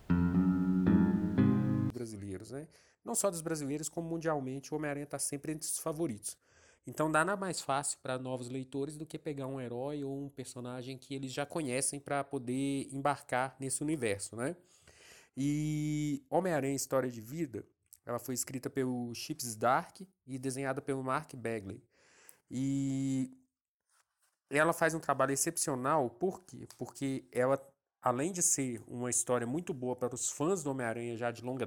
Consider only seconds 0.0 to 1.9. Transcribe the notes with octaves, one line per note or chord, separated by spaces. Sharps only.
F2
F#2
F2 G#2
G#2 C3